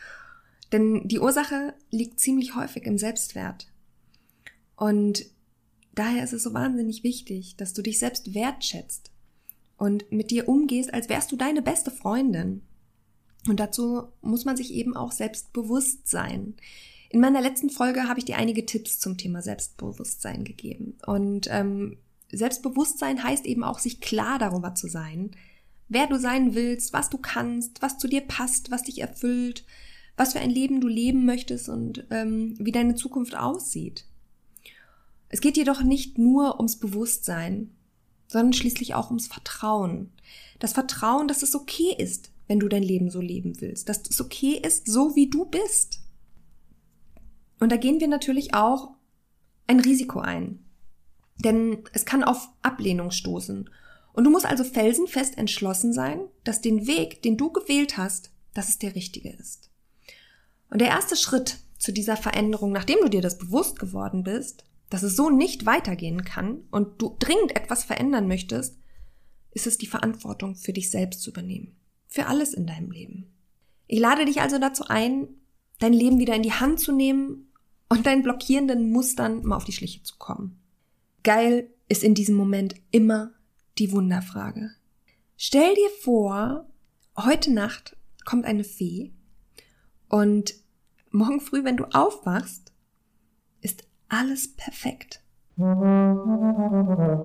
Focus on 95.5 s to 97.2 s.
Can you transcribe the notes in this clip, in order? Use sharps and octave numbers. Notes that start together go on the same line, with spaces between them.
F3
F#3
G3
A3
A3
G#3
G3
F#3
E3
D#3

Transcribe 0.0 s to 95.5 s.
Denn die Ursache liegt ziemlich häufig im Selbstwert. Und daher ist es so wahnsinnig wichtig, dass du dich selbst wertschätzt und mit dir umgehst, als wärst du deine beste Freundin. Und dazu muss man sich eben auch selbstbewusst sein. In meiner letzten Folge habe ich dir einige Tipps zum Thema Selbstbewusstsein gegeben. Und ähm, Selbstbewusstsein heißt eben auch, sich klar darüber zu sein, wer du sein willst, was du kannst, was zu dir passt, was dich erfüllt, was für ein Leben du leben möchtest und ähm, wie deine Zukunft aussieht. Es geht jedoch nicht nur ums Bewusstsein, sondern schließlich auch ums Vertrauen. Das Vertrauen, dass es okay ist, wenn du dein Leben so leben willst, dass es okay ist, so wie du bist. Und da gehen wir natürlich auch ein Risiko ein. Denn es kann auf Ablehnung stoßen. Und du musst also felsenfest entschlossen sein, dass den Weg, den du gewählt hast, dass es der richtige ist. Und der erste Schritt zu dieser Veränderung, nachdem du dir das bewusst geworden bist, dass es so nicht weitergehen kann und du dringend etwas verändern möchtest, ist es die Verantwortung für dich selbst zu übernehmen. Für alles in deinem Leben. Ich lade dich also dazu ein, dein Leben wieder in die Hand zu nehmen und deinen blockierenden Mustern mal auf die Schliche zu kommen. Geil ist in diesem Moment immer die Wunderfrage. Stell dir vor, heute Nacht kommt eine Fee und morgen früh, wenn du aufwachst, alles perfekt.